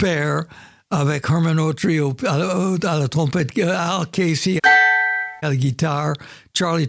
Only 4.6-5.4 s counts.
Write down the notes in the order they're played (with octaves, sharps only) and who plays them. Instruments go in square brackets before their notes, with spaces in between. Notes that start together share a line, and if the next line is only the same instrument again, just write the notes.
[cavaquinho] A4 F#5 A5 [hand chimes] G6 B6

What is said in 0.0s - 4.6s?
pair, avec Herman Autry au- à, la- à la trompette, euh, Al Casey